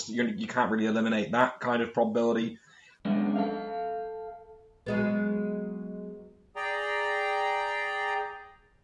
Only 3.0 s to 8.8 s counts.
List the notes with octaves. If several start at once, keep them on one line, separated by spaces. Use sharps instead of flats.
G#3 B3 C#4 D4
A4 F5
F#3 G#3 B3
G#4 D5 G5 A#5